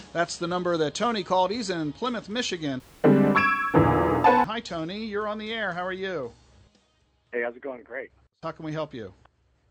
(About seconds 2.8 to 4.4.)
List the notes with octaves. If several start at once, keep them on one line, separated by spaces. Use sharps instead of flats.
D3 G3 G#3 C4 D4
C#6 E6 G#6 D7 E7
B1 E2 A#2 D3 E3
B3 B4 C5 F#5 G#5 A5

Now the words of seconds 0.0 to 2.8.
That's the number that Tony called. He's in Plymouth, Michigan.